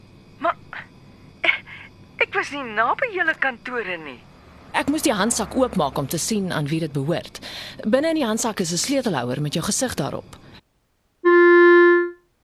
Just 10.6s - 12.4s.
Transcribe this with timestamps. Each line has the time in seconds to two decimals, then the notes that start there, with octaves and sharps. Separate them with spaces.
11.25 F4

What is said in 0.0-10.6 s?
Maar eh, ek was nie naby julle kantore nie. Ek moes die handsak oopmaak om te sien aan wie dit behoort. Binne in die handsak is 'n sleutelhouer met jou gesig daarop.